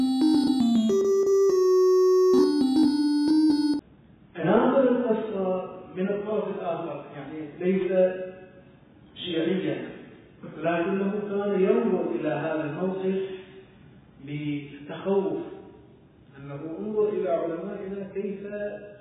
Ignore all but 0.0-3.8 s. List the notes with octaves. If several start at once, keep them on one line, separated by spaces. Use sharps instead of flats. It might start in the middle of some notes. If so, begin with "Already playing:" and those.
Already playing: C4
D#4
D4
C4
A#3
A3
G4
G4
G4
F#4
C4
D4
C4
D#4
D4
D#4
D4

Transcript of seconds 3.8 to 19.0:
ناظر القصة من الطرف الآخر يعني ليس شيعيا لكنه كان ينظر إلى هذا الموقف بتخوف أنه انظر إلى علمائنا كيف